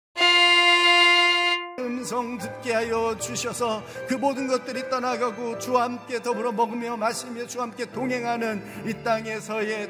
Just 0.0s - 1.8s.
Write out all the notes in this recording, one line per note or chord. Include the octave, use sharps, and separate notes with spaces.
F4 F5